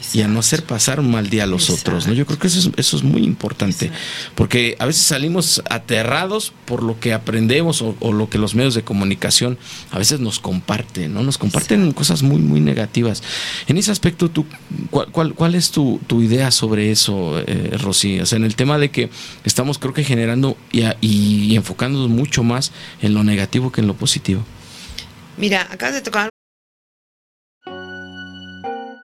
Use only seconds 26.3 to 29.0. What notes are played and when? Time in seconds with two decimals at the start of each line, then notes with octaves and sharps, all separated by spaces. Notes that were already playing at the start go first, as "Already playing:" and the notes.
27.67 F#2 C#4 F#4 F#6
28.64 A#3 C4 A#4 G5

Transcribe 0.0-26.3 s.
y a no hacer pasar un mal día a los otros. ¿no? Yo creo que eso es, eso es muy importante, porque a veces salimos aterrados por lo que aprendemos o, lo que los medios de comunicación a veces nos comparten, ¿no? Nos comparten cosas muy, muy negativas. En ese aspecto, tú, ¿cuál, cuál, es tu, idea sobre eso, eh, Rosy? O sea, en el tema de que estamos creo que generando y, y enfocándonos mucho más en lo negativo que en lo positivo. Mira, acabas de tocar